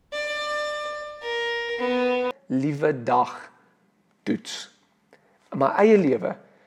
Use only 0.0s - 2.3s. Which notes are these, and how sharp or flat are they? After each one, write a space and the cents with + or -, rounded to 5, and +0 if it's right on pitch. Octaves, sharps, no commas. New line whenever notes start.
D5 +25
A#4 +15
B3 +15